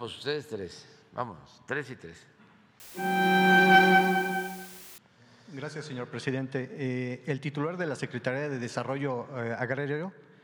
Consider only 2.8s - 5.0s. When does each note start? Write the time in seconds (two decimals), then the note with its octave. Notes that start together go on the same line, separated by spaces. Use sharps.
2.99 F#3 G5